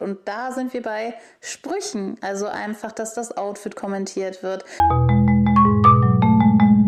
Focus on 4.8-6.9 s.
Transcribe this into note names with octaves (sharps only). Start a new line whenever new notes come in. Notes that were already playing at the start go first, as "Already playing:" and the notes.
Already playing: E2 G#5
B2
G#3
G#3
G#3
C#6
G#2
B2 D6
F#3
A3
G#3
G#3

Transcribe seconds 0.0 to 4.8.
Und da sind wir bei Sprüchen. Also einfach, dass das Outfit kommentiert wird,